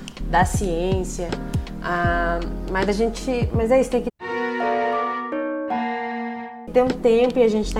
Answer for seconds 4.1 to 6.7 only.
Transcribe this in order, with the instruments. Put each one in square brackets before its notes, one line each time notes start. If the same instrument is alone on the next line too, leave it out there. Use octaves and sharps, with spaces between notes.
[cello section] B3 F#4 A#4
[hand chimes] A4 D5 F5
D6
D#4 C#5
[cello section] A#3 [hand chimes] F#5 A5 B5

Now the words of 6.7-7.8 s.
ter um tempo e a gente está